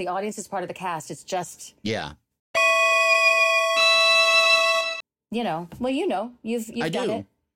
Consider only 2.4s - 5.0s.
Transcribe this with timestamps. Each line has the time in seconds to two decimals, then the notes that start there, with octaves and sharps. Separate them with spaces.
2.55 E5 C#6 D#7
3.76 E6